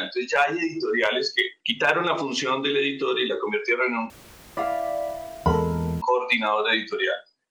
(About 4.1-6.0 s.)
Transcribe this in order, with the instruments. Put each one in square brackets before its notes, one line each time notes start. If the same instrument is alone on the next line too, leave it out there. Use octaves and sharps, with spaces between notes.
[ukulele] E4 F5 [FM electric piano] D5 B5
[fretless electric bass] E2 A#2 G#3 [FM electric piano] A4 A#4 [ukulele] B5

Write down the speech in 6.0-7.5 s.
coordinador editorial.